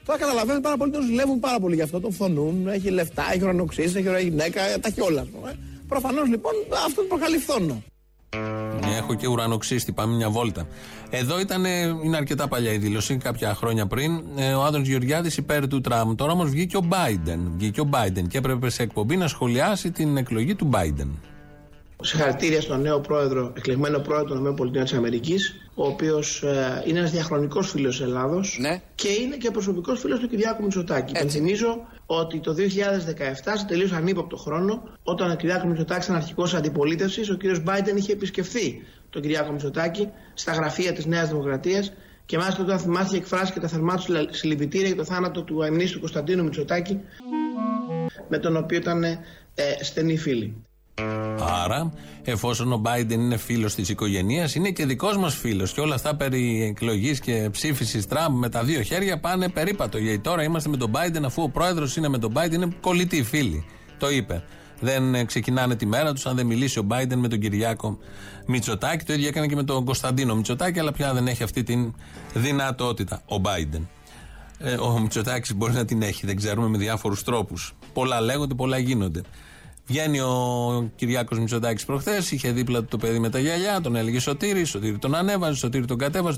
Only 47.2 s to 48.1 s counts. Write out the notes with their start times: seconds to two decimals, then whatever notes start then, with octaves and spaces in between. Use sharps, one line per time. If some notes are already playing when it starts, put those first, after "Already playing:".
Already playing: B3
47.32 D#4
47.54 A3
47.88 E3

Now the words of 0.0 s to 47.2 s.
Τώρα καταλαβαίνετε πάρα πολύ, τον ζηλεύουν πάρα πολύ γι' αυτό, τον φθονούν, έχει λεφτά, έχει ουρανοξύσει, έχει ωραία γυναίκα, τα έχει όλα, ας πούμε. Προφανώς λοιπόν αυτό προκαλεί φθόνο. Έχω και ουρανοξύστη, πάμε μια βόλτα. Εδώ ήταν, είναι αρκετά παλιά η δήλωση, κάποια χρόνια πριν. Ε, ο Άδωνο Γεωργιάδης υπέρ του Τραμπ. Τώρα όμως βγήκε ο Biden. Βγήκε ο Biden και έπρεπε σε εκπομπή να σχολιάσει την εκλογή του Biden. Συγχαρητήρια στον νέο πρόεδρο, εκλεγμένο πρόεδρο των ΗΠΑ, ο οποίος ε, είναι ένας διαχρονικός φίλος της Ελλάδος Ναι. και είναι και προσωπικός φίλος του Κυριάκου Μητσοτάκη. Υπενθυμίζω ότι το 2017, σε τελείως ανύποπτο χρόνο, όταν ο Κυριάκο Μητσοτάκης ήταν αρχικός αντιπολίτευσης, ο κ. Μπάιντεν είχε επισκεφθεί τον Κυριάκο Μητσοτάκη στα γραφεία της Νέας Δημοκρατίας και μάλιστα όταν θυμάστε είχε εκφράσει και τα θερμά του συλληπιτήρια για το θάνατο του αιμνίστου Κωνσταντίνου Μητσοτάκη,